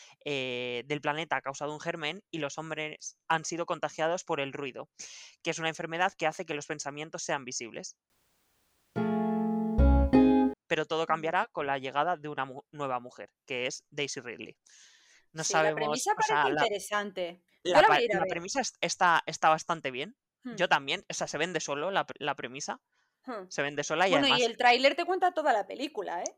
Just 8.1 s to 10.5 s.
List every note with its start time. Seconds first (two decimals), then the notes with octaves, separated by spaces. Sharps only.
8.96 F3 A3 G#4
9.78 C2 E3 C#4
10.13 C4 D#4 G#4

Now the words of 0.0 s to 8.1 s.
eh, del planeta a causa de un germen y los hombres han sido contagiados por el ruido, que es una enfermedad que hace que los pensamientos sean visibles.